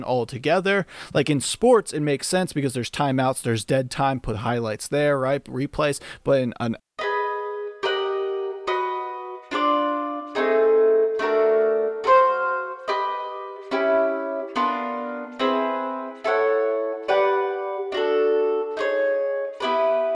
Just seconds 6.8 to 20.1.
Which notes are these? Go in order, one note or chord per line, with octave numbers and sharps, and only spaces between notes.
G#4 B4 D#5
G4 A#4 D#5 F#5
F#4 B4 D#5
D4 F4 A#4 D5
A3 C4 D#4 G#4
A3 D4 F#4 A#4
F#4 A4 C5 F5
G4 B4 D#5
C#4 E4 G4
B3 D4 F4 A#4
C4 E4 G#4 B4
E4 A4 C#5 F#5
G4 B4 D5 F#5
D4 F#4 A4
D#4 G#4 C#5
B3 E4 G4 B4